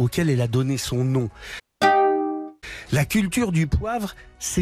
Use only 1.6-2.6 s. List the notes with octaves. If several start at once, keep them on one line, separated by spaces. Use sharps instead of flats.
D#4 G4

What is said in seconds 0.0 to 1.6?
auquel elle a donné son nom.